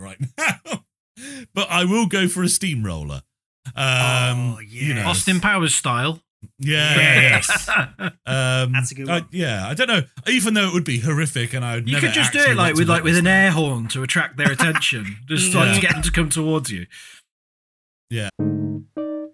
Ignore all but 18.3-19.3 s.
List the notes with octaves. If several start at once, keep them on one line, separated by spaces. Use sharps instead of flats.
G#2 D3 A3 D#4
D#4 D5